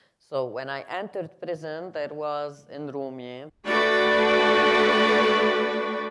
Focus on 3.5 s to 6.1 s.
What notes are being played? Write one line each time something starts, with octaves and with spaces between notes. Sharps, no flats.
A3 D4 F#4 B4 D5 G5